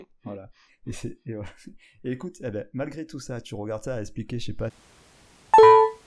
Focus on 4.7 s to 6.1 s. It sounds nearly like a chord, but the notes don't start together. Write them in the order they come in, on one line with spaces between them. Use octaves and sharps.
A5 A4 B5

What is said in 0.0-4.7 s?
Voilà. Et, et, voilà. et écoute, eh ben, malgré tout ça, tu regardes ça à expliquer, je sais pas